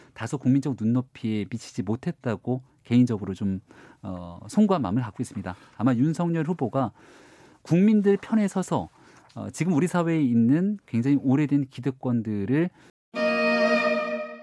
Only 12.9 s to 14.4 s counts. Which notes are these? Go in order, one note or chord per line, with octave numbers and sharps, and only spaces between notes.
A#3 D#5